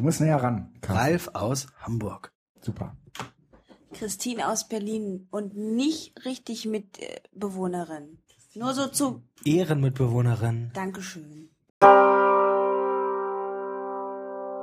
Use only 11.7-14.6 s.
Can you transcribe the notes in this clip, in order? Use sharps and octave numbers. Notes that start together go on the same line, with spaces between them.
G3 C4 G4 A#4